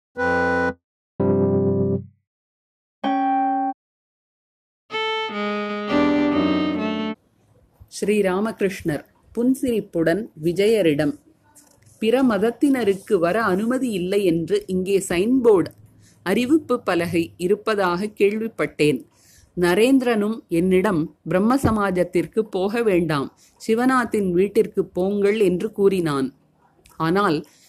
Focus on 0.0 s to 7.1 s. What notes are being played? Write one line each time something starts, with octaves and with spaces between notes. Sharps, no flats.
F2 C4 B4
G2 C3 F3 G3
C#4 G5
A4
G#3
E2 D4 G4
F#2 D#4
A3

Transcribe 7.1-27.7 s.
ஸ்ரீராமகிருஷ்ணர் புன்சிரிப்புடன் விஜயரிடம் பிற மதத்தினருக்கு வர அனுமதி இல்லை என்று இங்கே சைன்போர்டு அறிவிப்பு பலகை இருப்பதாக கேள்விப்பட்டேன். நரேந்திரனும் என்னிடம் பிரம்ம சமாஜத்திற்கு போக வேண்டாம் சிவநாத்தின் வீட்டிற்கு போங்கள் என்று கூறினான். ஆனால்